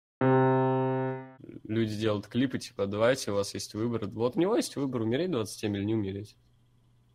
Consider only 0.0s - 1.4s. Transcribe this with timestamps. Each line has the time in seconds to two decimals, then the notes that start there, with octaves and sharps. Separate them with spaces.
0.21 C3